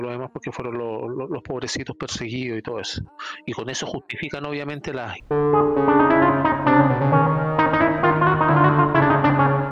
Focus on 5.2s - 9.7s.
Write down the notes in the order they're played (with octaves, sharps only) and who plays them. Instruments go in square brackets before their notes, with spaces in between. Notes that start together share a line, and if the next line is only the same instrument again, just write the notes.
[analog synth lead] D3
[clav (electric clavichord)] G#4
[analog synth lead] C#3
[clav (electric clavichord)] D4
D#4
E4
F4
D#4
[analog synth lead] C3 [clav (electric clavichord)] D4
[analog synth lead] C#3
B2
C#3
[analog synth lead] D#3 [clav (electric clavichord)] C#4
[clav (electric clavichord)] D#4
D#4
E4
[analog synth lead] D#3 [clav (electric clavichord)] F4
[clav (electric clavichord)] F4
F#4
D#4
[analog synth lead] D3 [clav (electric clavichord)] E4
[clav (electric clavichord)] F4
F#4
F4
[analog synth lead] C#3 [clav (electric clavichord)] E4
[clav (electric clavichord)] D4
D#4
D4
C#4